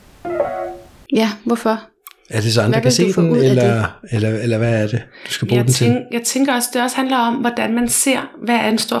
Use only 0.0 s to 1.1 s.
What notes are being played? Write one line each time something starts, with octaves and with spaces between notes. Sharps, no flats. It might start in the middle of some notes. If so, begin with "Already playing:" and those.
F4 C#5 D#5 E5 F#5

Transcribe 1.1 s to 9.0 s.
Ja, hvorfor? Er det så andre kan se den, eller, eller, eller hvad er det, du skal bruge Jeg, den til? tænk, jeg tænker også, det også handler om, hvordan man ser, hvad er en stor